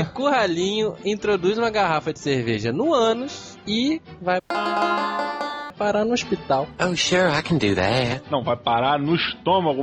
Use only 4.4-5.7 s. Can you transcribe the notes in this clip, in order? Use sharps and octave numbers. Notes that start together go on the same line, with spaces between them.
F4
G#3
F4
G#3
F4
D4
D4
D4